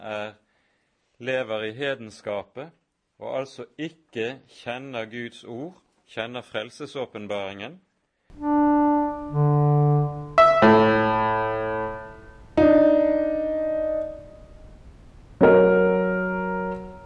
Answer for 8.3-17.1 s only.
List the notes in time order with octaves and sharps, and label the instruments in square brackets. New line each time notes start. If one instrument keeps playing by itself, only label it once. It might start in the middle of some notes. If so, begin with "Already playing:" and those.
[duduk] D4
D3
[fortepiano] E5
A2
[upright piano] D4 D#4
F#3 A#4